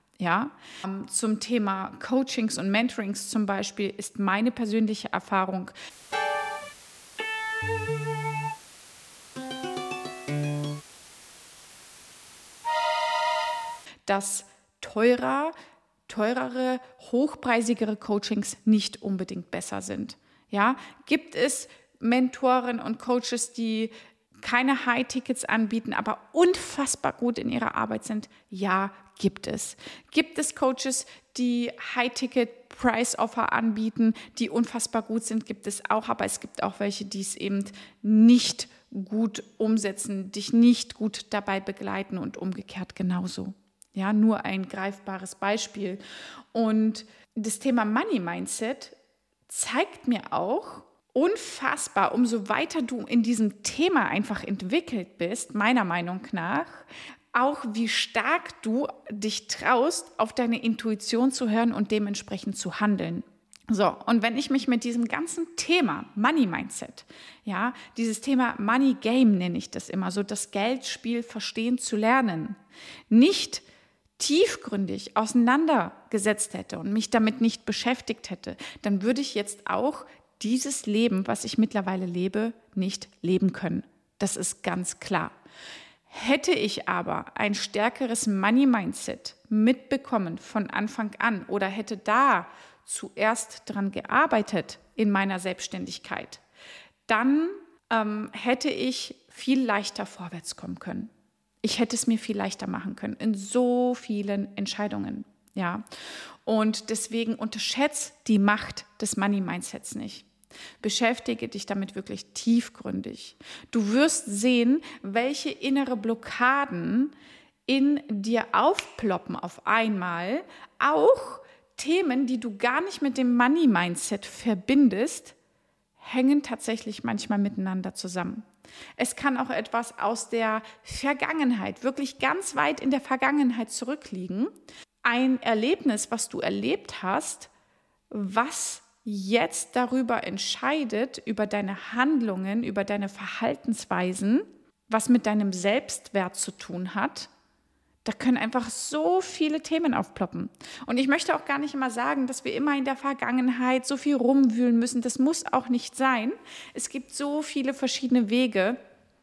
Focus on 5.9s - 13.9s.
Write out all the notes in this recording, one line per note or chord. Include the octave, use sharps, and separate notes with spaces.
G#4 A4 D5 G5
A4
G2
D3
C4
G5
F#4
D5
A5
E5
D3
G#5
C#6
D#5 F5 A#5 B5